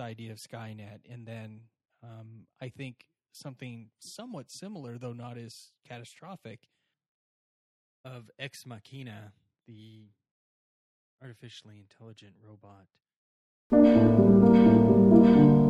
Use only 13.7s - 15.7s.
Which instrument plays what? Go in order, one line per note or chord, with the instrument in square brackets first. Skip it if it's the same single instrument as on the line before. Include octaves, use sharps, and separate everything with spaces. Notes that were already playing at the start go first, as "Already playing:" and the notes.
[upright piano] A#3 D4
A2
G3
A#3
A2
G3
A#3 E4
D3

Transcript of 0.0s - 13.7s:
idea of Skynet, and then um, I think something somewhat similar, though not as catastrophic, of Ex Machina, the artificially intelligent robot